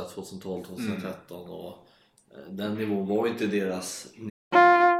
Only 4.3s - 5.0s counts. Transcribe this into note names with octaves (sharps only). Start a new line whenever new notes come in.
F4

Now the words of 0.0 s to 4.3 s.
där 2012, 2013 och eh, den nivån var inte deras